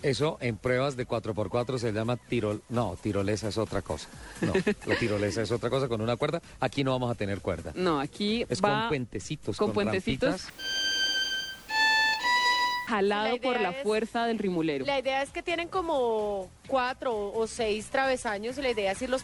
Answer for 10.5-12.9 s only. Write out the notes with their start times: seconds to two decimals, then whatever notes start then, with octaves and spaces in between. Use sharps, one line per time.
10.63 G6
11.72 A5
12.22 B5